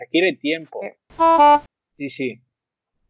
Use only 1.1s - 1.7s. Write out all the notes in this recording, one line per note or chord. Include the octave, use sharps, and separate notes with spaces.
E4
D4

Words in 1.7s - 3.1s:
Sí, sí.